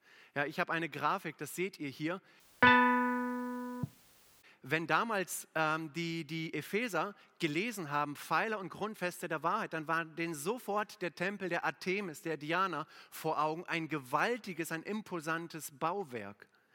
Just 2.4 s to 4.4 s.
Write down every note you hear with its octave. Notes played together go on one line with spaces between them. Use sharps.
B3 B4 A5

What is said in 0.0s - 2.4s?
Ja, ich habe eine Grafik, das seht ihr hier.